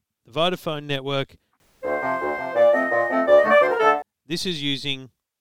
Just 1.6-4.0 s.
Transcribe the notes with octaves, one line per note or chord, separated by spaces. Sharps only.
D2 C5
C3 F3
D2
C3 F3
A#2 D5
F3 A3 C4 D#5
A#2
F3 A3 C4
D2 D5
D#5
D3 A3
D5
D2 C5
A#4
D3 A3 A4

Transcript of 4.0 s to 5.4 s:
This is using